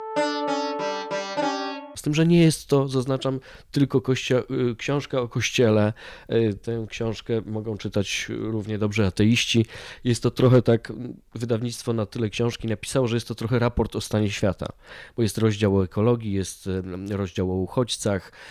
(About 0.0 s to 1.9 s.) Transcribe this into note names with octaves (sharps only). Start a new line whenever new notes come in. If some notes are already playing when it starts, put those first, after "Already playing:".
Already playing: A4
D4
C#4
G3
G3
D4
C#4 G4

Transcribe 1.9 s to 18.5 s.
Z tym, że nie jest to, zaznaczam, tylko kościo- e, książka o Kościele. Tę książkę mogą czytać równie dobrze ateiści. Jest to trochę tak, wydawnictwo na tyle książki napisało, że jest to trochę raport o stanie świata, bo jest rozdział o ekologii, jest rozdział o uchodźcach,